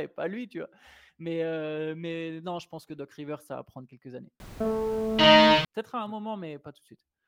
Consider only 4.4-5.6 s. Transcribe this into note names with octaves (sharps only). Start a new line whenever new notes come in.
A3
D#3 D#4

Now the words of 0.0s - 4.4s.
et pas lui, tu vois. Mais, euh, mais non, je pense que Doc Rivers, ça va prendre quelques années.